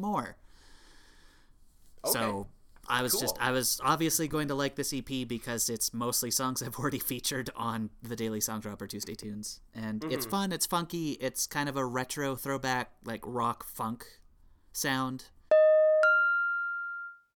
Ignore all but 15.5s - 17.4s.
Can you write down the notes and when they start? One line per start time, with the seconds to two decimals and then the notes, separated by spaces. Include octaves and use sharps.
15.51 D#5
16.03 F6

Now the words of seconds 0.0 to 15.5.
more. Okay. So I was cool. just I was obviously going to like this EP because it's mostly songs I've already featured on the Daily Song Drop or Tuesday Tunes, and mm-hmm. it's fun. It's funky. It's kind of a retro throwback like rock funk sound.